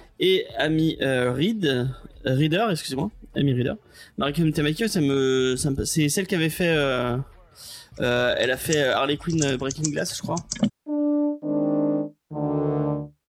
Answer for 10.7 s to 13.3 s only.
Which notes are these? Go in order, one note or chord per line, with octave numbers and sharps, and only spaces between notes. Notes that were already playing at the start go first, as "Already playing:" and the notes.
D4
D#3 G#3 C4 D4
D2 D3 D#3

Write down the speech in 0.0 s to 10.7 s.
et Amy euh, Reed Reader excusez-moi Amy Reader Mariko Tamaki ça me, ça me- c'est celle qui avait fait euh, euh, elle a fait Harley Quinn Breaking Glass je crois